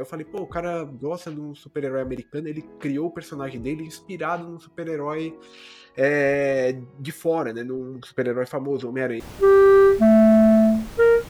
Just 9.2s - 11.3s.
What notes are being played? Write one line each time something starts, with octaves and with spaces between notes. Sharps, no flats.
G4
A3
A#4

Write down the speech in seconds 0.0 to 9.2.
Eu falei, pô, o cara gosta de um super-herói americano, ele criou o personagem dele inspirado num super-herói é, de fora, né? Num super-herói famoso, Homem-Aranha.